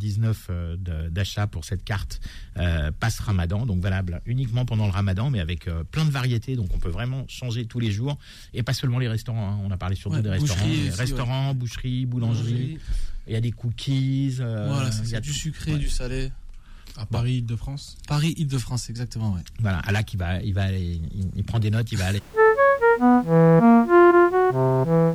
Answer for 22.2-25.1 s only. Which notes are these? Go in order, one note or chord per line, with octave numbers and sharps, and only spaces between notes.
A4
C#5
A#4
B3
E3
A#3
F4
F4
F#4
C3
E3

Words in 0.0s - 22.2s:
euh, d'achat pour cette carte euh, passe Ramadan. Donc valable uniquement pendant le Ramadan, mais avec euh, plein de variétés. Donc on peut vraiment changer tous les jours et pas seulement les restaurants. hein. On a parlé surtout Ouais, des restaurants, aussi, restaurants, boucheries, boulangeries. Il y a des cookies. euh, voilà, il y a Du sucré, Ouais. du salé. À Paris, Île-de-France. Paris, Île-de-France, exactement, ouais. Voilà, Ala qui va, il va, aller- il, il prend des notes, il va aller